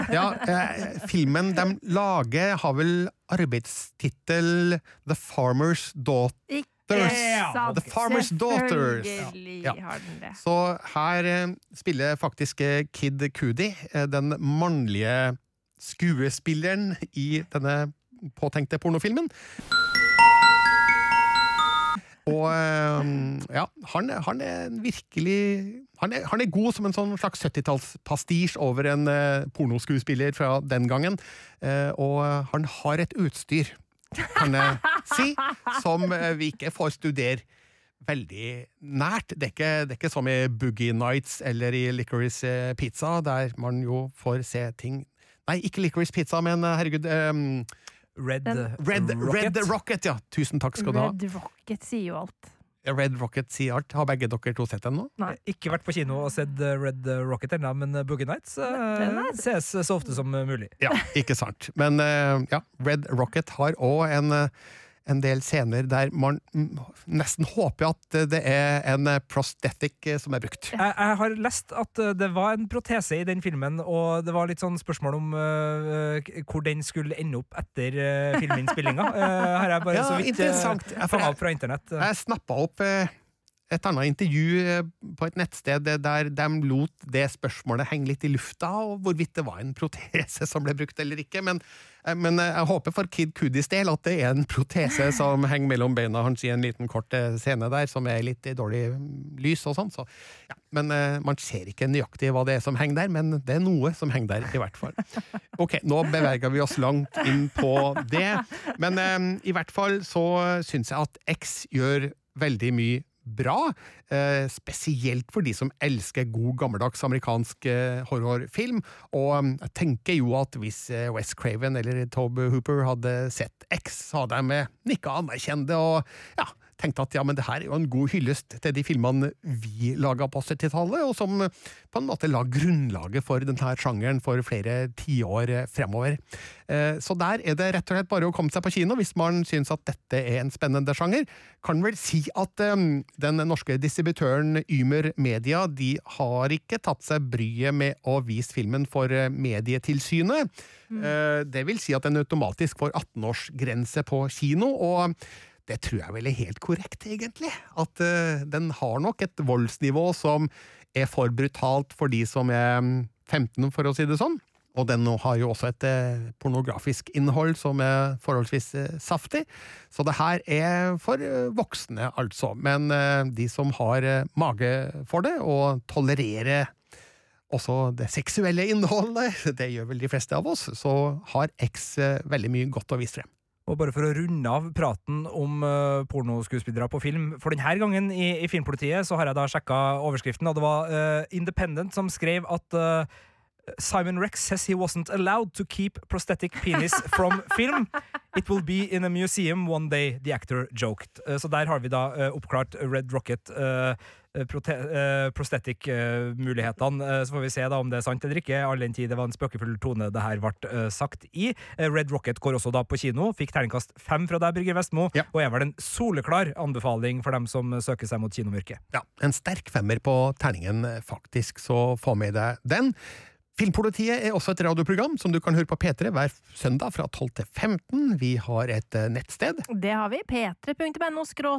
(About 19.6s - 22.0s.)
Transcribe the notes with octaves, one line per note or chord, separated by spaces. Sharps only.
F6
B6
A#5
F6
G#6
C#7
A#5
F6
D#6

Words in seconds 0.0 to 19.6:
Ja, eh, filmen de lager har vel arbeidstittel The Farmer's Daughters. The Farmer's Daughters. Ja. Ja. Så her eh, spiller faktisk eh, Kid Cudi, eh, den mannlige skuespilleren i denne påtenkte pornofilmen.